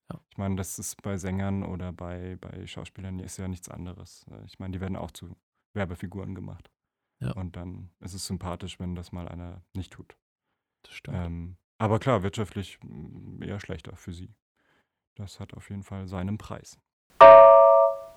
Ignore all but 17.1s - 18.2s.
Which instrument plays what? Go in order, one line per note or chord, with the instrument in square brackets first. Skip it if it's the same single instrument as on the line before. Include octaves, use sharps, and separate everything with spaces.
[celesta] C#5 E5 A#5 D6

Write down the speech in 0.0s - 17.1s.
Ja. Ich meine, das ist bei Sängern oder bei, bei Schauspielern ist ja nichts anderes. Äh, Ich meine, die werden auch zu Werbefiguren gemacht. Ja. Und dann ist es sympathisch, wenn das mal einer nicht tut. Das stimmt. Ähm, aber klar, wirtschaftlich mm, eher schlechter für sie. Das hat auf jeden Fall seinen Preis.